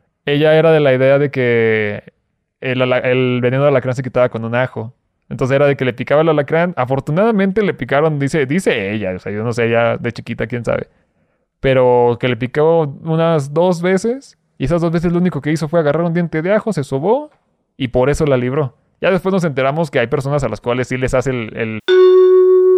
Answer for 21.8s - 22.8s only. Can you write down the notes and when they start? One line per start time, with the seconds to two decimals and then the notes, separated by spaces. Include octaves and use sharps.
21.88 F#4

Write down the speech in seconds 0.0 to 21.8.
ella era de la idea de que el veneno del alacrán se quitaba con un ajo. Entonces era de que le picaba el alacrán. Afortunadamente le picaron, dice, dice ella, o sea, yo no sé, ya de chiquita, quién sabe. Pero que le picó unas dos veces. Y esas dos veces lo único que hizo fue agarrar un diente de ajo, se sobó y por eso la libró. Ya después nos enteramos que hay personas a las cuales sí les hace el, el